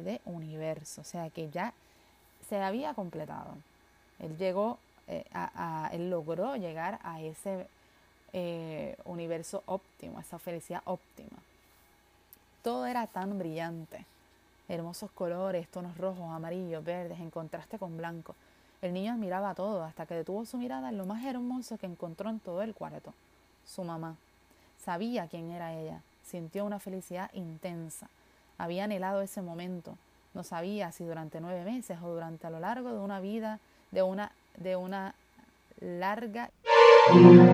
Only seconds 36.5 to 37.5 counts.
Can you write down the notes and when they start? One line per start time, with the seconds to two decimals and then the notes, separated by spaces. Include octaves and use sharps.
36.63 A#4 B4 C#5 D5 A5 C6
37.06 B2 F3 F#3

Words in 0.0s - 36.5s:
de universo, o sea que ya se había completado. Él llegó, eh, a, él logró llegar a ese eh, universo óptimo, esa felicidad óptima. Todo era tan brillante hermosos colores, tonos rojos, amarillos, verdes, en contraste con blanco. El niño admiraba todo hasta que detuvo su mirada en lo más hermoso que encontró en todo el cuarto, su mamá. Sabía quién era ella, sintió una felicidad intensa. Había anhelado ese momento. No sabía si durante nueve meses o durante a lo largo de una vida, de una, de una larga